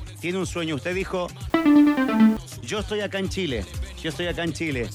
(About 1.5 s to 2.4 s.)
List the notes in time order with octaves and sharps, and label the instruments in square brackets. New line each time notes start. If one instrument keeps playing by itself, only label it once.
[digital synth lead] E4
D4
D4
D4
C4
A3
A3